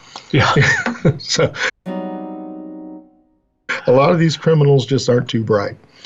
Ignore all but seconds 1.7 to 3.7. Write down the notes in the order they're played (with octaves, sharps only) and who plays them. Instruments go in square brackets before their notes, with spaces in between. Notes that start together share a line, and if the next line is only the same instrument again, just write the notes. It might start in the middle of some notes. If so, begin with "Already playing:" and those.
[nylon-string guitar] F#3 G3 B3 C4 D#4 F#4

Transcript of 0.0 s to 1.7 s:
Yeah. so